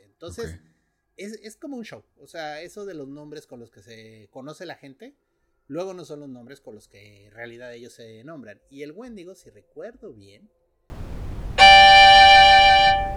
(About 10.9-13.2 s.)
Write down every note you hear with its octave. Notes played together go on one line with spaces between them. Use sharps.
D5 G5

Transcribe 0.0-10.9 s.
Entonces, es, como un show. O sea, eso de los nombres con los que se conoce la gente, luego no son los nombres con los que en realidad ellos se nombran. Y el Wendigo, si recuerdo bien,